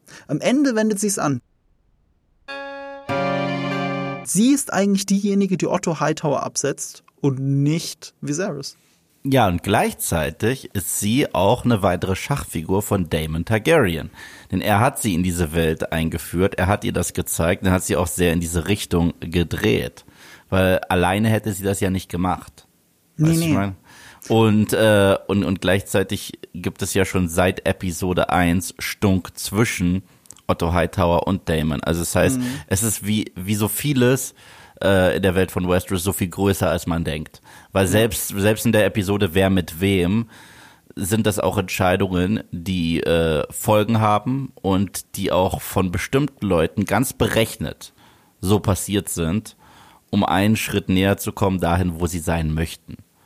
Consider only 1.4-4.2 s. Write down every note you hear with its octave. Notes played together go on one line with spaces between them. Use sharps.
C#4
C#3 F#3 C#4 F4 G4 D5 F5
G4